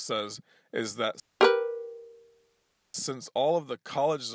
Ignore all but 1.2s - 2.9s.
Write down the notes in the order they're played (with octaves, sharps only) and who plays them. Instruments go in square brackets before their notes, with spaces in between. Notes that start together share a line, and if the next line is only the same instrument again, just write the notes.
[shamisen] G4 A#4 B4